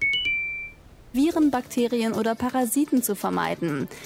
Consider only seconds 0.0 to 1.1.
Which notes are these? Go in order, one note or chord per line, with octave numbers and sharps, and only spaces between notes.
C#7
F#7
D7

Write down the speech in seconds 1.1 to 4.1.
Viren, Bakterien oder Parasiten zu vermeiden.